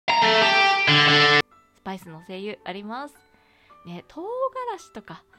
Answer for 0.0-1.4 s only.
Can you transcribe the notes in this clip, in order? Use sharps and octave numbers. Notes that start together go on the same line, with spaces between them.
A#5
A3
G4
D3
D3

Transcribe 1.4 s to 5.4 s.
スパイスの精油あります。ね唐辛子とか